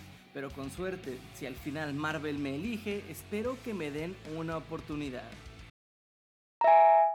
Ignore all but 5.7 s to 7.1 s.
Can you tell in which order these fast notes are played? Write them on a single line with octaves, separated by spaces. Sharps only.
A#5 E5 G#5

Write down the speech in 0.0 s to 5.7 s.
Pero con suerte, si al final Marvel me elige, espero que me den una oportunidad.